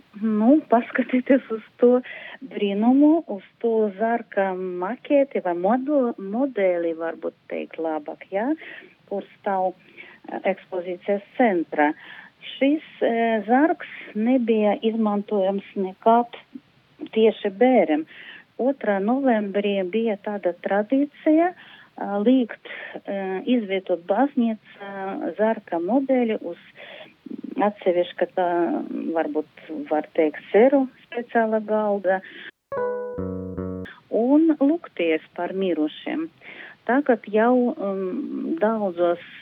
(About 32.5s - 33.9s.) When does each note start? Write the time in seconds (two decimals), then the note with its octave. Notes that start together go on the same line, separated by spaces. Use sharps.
32.72 C#5
32.77 G#3 B4
33.18 F#2
33.58 F#2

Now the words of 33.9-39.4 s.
un lūgties par mirušiem. Tagad jau um, daudzos